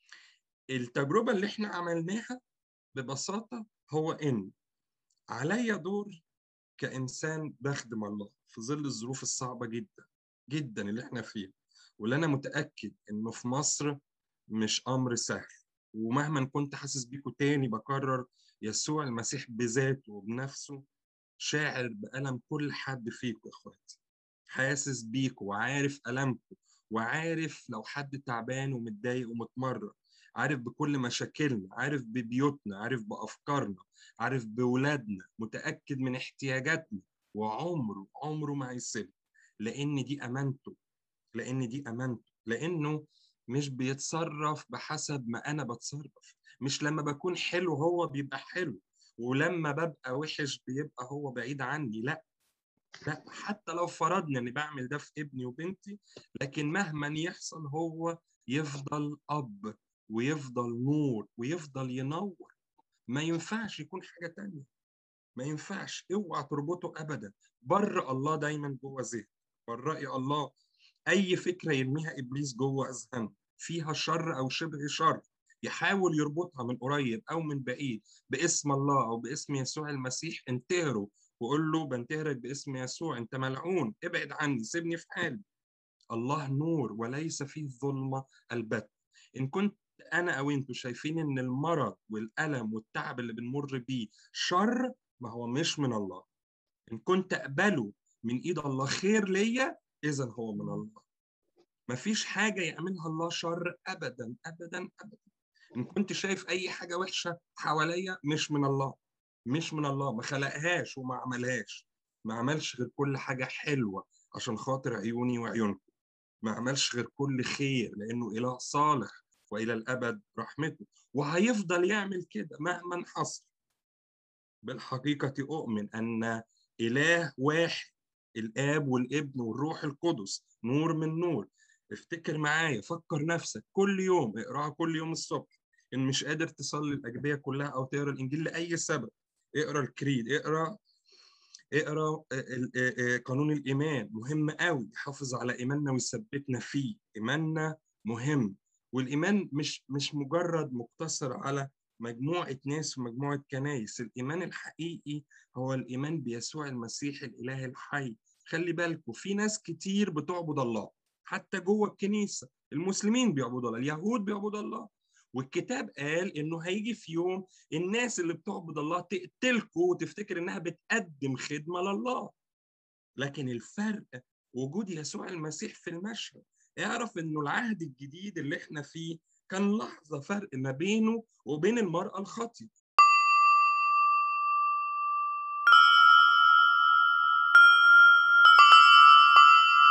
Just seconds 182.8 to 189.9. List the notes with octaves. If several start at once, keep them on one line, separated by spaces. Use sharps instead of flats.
D6
F6
E6
F6
E6
D6
E6
D6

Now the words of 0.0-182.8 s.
التجربة اللي إحنا عملناها ببساطة هو إن عليا دور كإنسان بخدم الله في ظل الظروف الصعبة جدا جدا اللي إحنا فيها. واللي أنا متأكد إنه في مصر مش أمر سهل. ومهما كنت حاسس بيكوا تاني بكرر يسوع المسيح بذاته وبنفسه شاعر بألم كل حد فيكم يا إخواتي. حاسس بيكوا وعارف ألمكم وعارف لو حد تعبان ومتضايق ومتمرد. عارف بكل مشاكلنا عارف ببيوتنا عارف بأفكارنا عارف بولادنا متأكد من احتياجاتنا. وعمره عمره ما هيسيب لأن دي أمانته لأن دي أمانته. لأنه مش بيتصرف بحسب ما أنا بتصرف. مش لما بكون حلو هو بيبقى حلو ولما ببقى وحش بيبقى هو بعيد عني. لا لا حتى لو فرضنا إني بعمل ده في ابني وبنتي لكن مهما يحصل هو يفضل أب. ويفضل نور ويفضل ينور. ما ينفعش يكون حاجة تانية. ما ينفعش. اوعى تربطه ابدا. بر الله دايما جوه ذهن برأي الله. أي فكرة يرميها إبليس جوه اذهانه فيها شر أو شبه شر. يحاول يربطها من قريب أو من بعيد. باسم الله أو باسم يسوع المسيح انتهره وقول له بنتهرك باسم يسوع. أنت ملعون. ابعد عني. سيبني في حالي. الله نور. وليس فيه ظلمه البت. إن كنت أنا أو أنتوا شايفين إن المرض والألم والتعب اللي بنمر بيه شر؟ ما هو مش من الله. إن كنت أقبله من إيد الله خير ليا اذا هو من الله. مفيش حاجة يعملها الله شر ابدا ابدا ابدا. إن كنت شايف أي حاجة وحشة حواليا مش من الله. مش من الله. ما خلقهاش وما عملهاش. ما عملش غير كل حاجة حلوة عشان خاطر عيوني وعيونكم. ما عملش غير كل خير لأنه إله صالح. وإلى الأبد رحمته. وهيفضل يعمل كده مهما حصل. بالحقيقة أؤمن أن إله واحد الآب والابن والروح القدس نور من نور. افتكر معايا فكر نفسك كل يوم اقرأها كل يوم الصبح. إن مش قادر تصلي الأجبية كلها أو تقرأ الإنجيل لأي سبب. اقرأ الكريد اقرأ اقرأ قانون الإيمان. مهم قوي يحافظ على إيماننا ويثبتنا فيه. إيماننا مهم. والإيمان مش مش مجرد مقتصر على مجموعة ناس ومجموعة كنايس الإيمان الحقيقي هو الإيمان بيسوع المسيح الإله الحي. خلي بالكم في ناس كتير بتعبد الله حتى جوه الكنيسة. المسلمين بيعبدوا الله اليهود بيعبدوا الله. والكتاب قال إنه هيجي في يوم الناس اللي بتعبد الله تقتلكم وتفتكر إنها بتقدم خدمة لله. لكن الفرق وجود يسوع المسيح في المشهد اعرف إنه العهد الجديد اللي إحنا فيه كان لحظة فرق ما بينه وبين المرأة الخاطية.